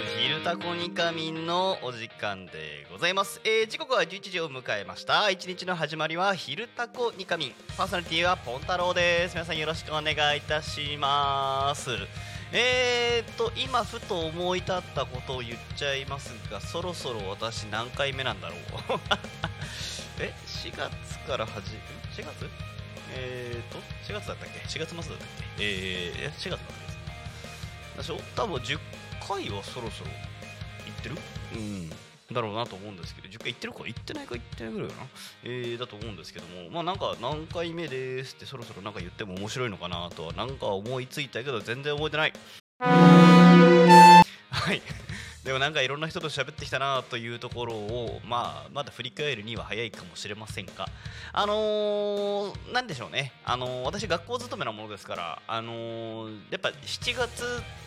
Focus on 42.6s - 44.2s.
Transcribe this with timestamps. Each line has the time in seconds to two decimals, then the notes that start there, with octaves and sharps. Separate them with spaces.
42.82 D#3 F3 B3 C#4
43.13 F3 B4
43.89 C5 A5